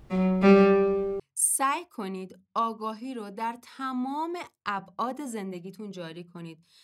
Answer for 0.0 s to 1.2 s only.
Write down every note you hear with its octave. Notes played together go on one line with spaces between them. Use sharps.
F#3
G3